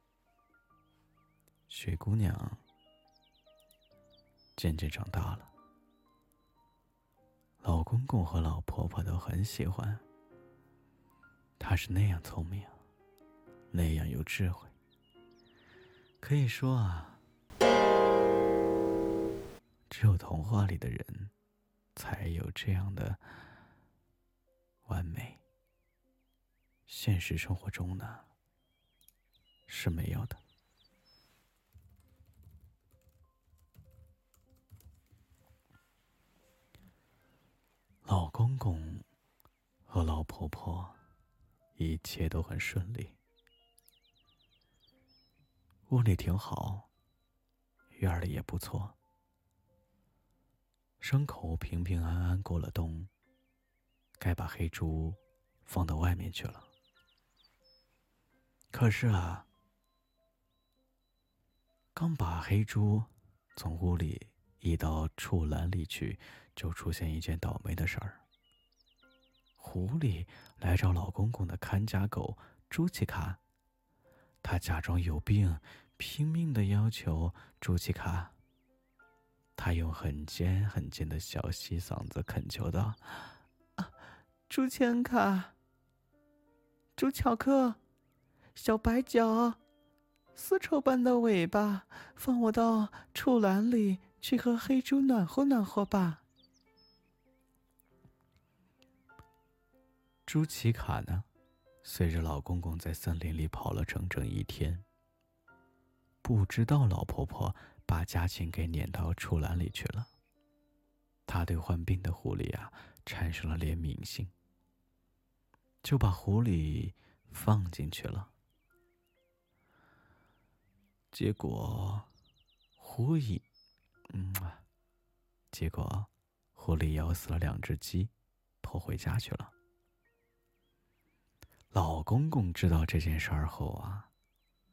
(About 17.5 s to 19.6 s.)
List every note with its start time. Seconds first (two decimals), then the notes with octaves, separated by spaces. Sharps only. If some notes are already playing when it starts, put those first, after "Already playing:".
17.61 A2 G3 A#3 G#4 C5 D#5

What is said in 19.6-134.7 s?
只有童话里的人才有这样的完美。现实生活中呢，是没有的。公公和老婆婆一切都很顺利，屋里挺好，院里也不错，牲口平平安安过了冬，该把黑猪放到外面去了。可是啊，刚把黑猪从屋里。移到畜栏里去，就出现一件倒霉的事儿。狐狸来找老公公的看家狗朱奇卡，他假装有病，拼命的要求朱奇卡。他用很尖很尖的小细嗓子恳求道：“啊，朱千卡，朱巧克，小白脚，丝绸般的尾巴，放我到畜栏里。”去和黑猪暖和暖和吧。朱奇卡呢，随着老公公在森林里跑了整整一天，不知道老婆婆把家禽给撵到畜栏里去了。他对患病的狐狸啊产生了怜悯心，就把狐狸放进去了。结果，狐狸，嗯，结果狐狸咬死了两只鸡，跑回家去了。老公公知道这件事儿后啊，